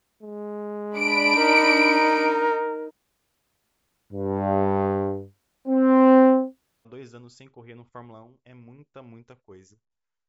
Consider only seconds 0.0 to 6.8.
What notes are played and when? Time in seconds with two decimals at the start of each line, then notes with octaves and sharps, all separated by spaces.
0.23 G#3
0.95 D4 B5 D7
1.37 D#4 A#4
4.12 G2
5.68 C4